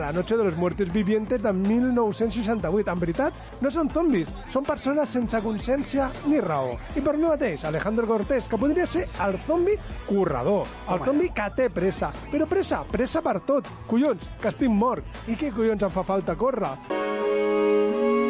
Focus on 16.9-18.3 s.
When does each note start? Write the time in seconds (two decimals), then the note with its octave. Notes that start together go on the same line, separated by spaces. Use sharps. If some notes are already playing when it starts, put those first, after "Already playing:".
Already playing: G#3 D#4 F#4 A#4 C#5
17.21 G#3 D#4 G#4 C#5
17.92 A#3 C#4 G#4 C#5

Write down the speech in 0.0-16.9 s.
La noche de los muertos vivientes de 1968. En veritat, no són zombis, són persones sense consciència ni raó. I per mi mateix, Alejandro Cortés, que podria ser el zombi corredor, el zombi que té pressa. Però pressa, pressa per tot. Collons, que estic mort. I què collons em fa falta córrer?